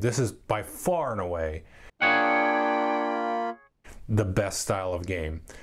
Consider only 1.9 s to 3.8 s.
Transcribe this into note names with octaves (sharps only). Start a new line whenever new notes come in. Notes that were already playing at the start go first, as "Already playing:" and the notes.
A#3 D4 F4 G#4 C#5 F#5 G5 B5